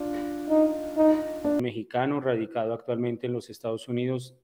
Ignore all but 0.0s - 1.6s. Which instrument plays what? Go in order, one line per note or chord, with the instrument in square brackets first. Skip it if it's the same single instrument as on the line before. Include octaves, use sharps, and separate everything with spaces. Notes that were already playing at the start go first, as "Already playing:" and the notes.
Already playing: [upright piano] D4 F4
[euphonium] D#4
D#4
[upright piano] D4